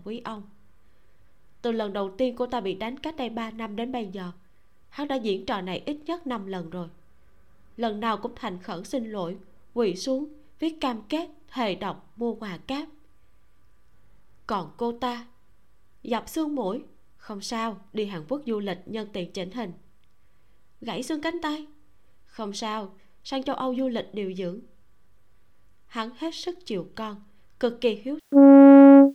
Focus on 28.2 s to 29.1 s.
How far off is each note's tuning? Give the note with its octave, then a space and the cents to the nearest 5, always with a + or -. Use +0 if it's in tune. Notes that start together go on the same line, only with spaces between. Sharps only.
C#4 -5